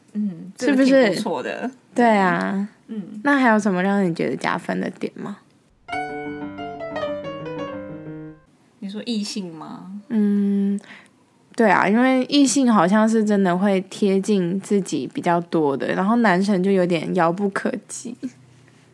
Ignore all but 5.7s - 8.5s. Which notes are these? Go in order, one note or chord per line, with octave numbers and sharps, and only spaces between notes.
F5
D3 F#5
D3
G2
G2
D3 F5
D3
E5
G2
D#5
D5
G2
D#3 C#5
D#3
B4
G2 C#5
C5
G2
D#3
D#3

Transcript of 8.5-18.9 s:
你说异性吗？嗯，对啊，因为异性好像是真的会贴近自己比较多的，然后男生就有点遥不可及。